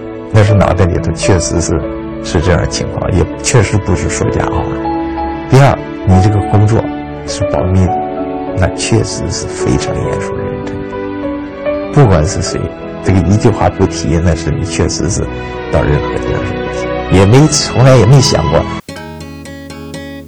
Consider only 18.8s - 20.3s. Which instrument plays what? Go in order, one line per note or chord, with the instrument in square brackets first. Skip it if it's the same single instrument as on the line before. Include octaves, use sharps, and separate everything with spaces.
[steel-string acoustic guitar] C#4
[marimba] E2 D#3 A#3 E4 G#4 [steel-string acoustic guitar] D#4
[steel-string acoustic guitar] C#4
C#4
[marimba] E2 D#3 A#3 E4 G#4 [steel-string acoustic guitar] C#4
[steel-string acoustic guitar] C#4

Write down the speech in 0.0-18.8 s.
那是脑袋里头确实是是这样情况，也确实不是说假话。第二，你这个工作是保密的，那确实是非常严肃认真。不管是谁，这个一句话不提，那是你确实是到任何地方是不提，也没从来也没想过